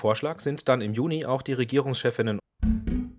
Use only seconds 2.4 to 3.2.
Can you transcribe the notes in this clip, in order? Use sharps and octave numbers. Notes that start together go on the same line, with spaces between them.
A3
B3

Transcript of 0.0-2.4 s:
Vorschlag sind dann im Juni auch die Regierungschefinnen